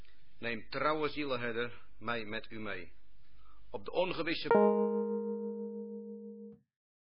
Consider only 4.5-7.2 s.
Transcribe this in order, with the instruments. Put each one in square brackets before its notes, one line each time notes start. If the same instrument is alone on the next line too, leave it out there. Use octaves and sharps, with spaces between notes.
[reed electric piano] G#3 A#4